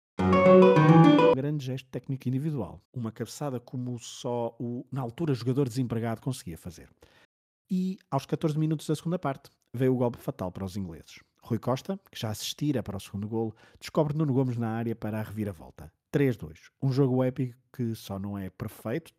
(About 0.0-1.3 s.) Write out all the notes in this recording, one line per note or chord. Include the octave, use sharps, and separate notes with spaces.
F#2
C#5
F#3
B4
D#3
E3
D4
B4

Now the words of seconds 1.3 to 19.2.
grande gesto técnico individual. Uma cabeçada como só o, na altura, jogador desempregado conseguia fazer. E, aos 14 minutos da segunda parte, veio o golpe fatal para os ingleses. Rui Costa, que já assistira para o segundo gol, descobre Nuno Gomes na área para a reviravolta. 3-2. Um jogo épico que só não é perfeito,